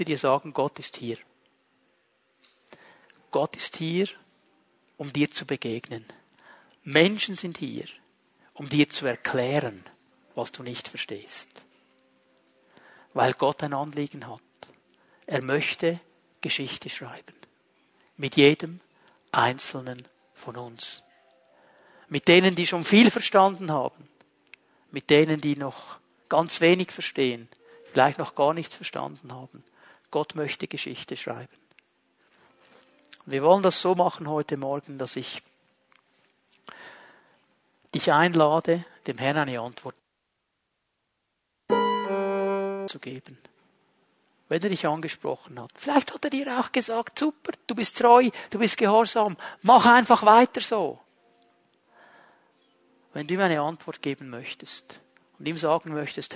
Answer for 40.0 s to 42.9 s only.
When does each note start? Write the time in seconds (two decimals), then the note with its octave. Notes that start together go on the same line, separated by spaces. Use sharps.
41.70 G#3 A#4 B5
42.07 G3